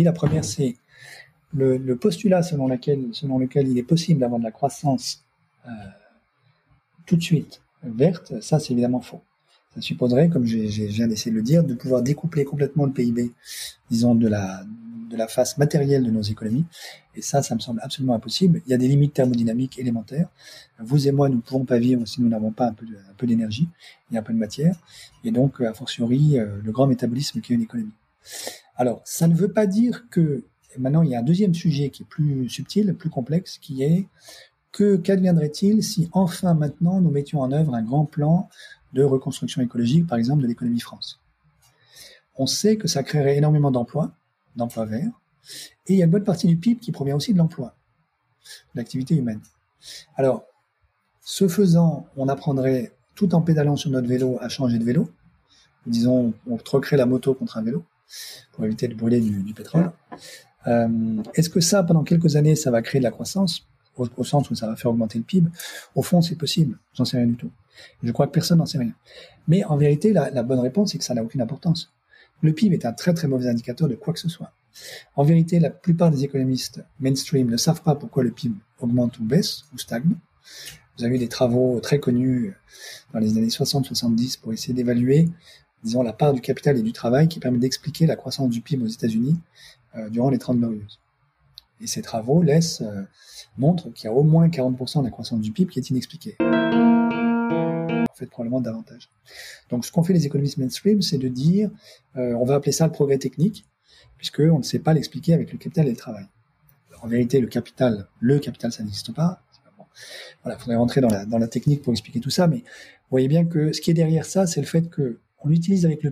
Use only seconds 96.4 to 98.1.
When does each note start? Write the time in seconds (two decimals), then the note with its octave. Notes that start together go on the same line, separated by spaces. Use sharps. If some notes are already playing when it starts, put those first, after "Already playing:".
Already playing: E3 A#3 E4 A#4 C5
96.53 E5
96.72 A#3
97.11 A#3
97.50 E3
97.89 A#3